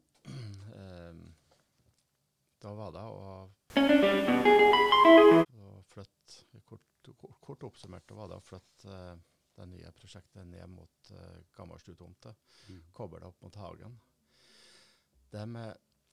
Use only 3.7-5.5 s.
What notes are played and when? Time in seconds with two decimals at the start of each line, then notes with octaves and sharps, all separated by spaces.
3.77 C#4
3.89 D4
4.03 G3
4.28 B2
4.45 G#4
4.59 G#4
4.73 B5
4.92 C6
5.05 E4
5.18 G#4
5.31 E3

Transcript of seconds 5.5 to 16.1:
flytte kort, kort, oppsummert da var det å flytte eh, det nye prosjektet ned mot uh, Gammelstutomtet Mm. koble det opp mot hagen. Det med